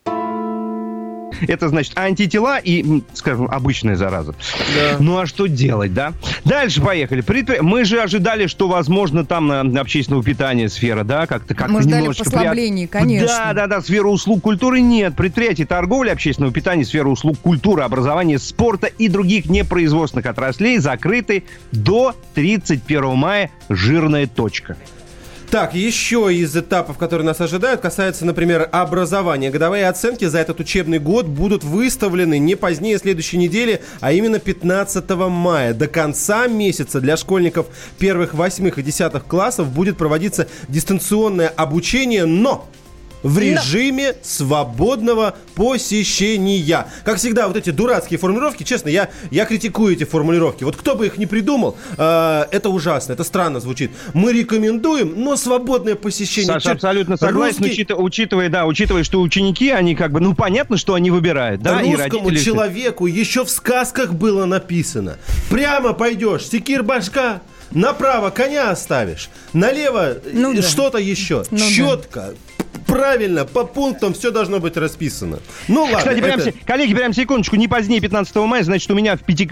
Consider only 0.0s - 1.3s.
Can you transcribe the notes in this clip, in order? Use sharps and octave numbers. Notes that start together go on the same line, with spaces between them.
A3 E4 F4 E5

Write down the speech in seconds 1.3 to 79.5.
Это, значит, антитела и, скажем, обычная зараза. Ну, а что делать, да? Дальше поехали. Предпри- Мы же ожидали, что, возможно, там на, на общественного питания сфера, да, как-то как Мы ждали немножечко послаблений, прият- конечно. Да, да, да, сфера услуг культуры нет. Предприятия торговли, общественного питания, сфера услуг культуры, образования, спорта и других непроизводственных отраслей закрыты до 31 мая. Жирная точка. Так, еще из этапов, которые нас ожидают, касается, например, образования. Годовые оценки за этот учебный год будут выставлены не позднее следующей недели, а именно 15 мая. До конца месяца для школьников первых восьмых и десятых классов будет проводиться дистанционное обучение, но в режиме свободного посещения. Как всегда, вот эти дурацкие формулировки, честно, я, я критикую эти формулировки. Вот кто бы их не придумал, э, это ужасно, это странно звучит. Мы рекомендуем, но свободное посещение. Саша, абсолютно согласен, русский- учитывая, учитывая, да, учитывая, что ученики, они как бы, ну, понятно, что они выбирают, да, и Русскому родители... человеку еще в сказках было написано. Прямо пойдешь, секир башка, направо коня оставишь, налево Ну э, да. что-то еще. Ну да. Правильно, по пунктам все должно быть расписано. Ну ладно. Кстати, прям, это- коллеги, прям секундочку, не позднее 15 мая, значит, у меня в пяти,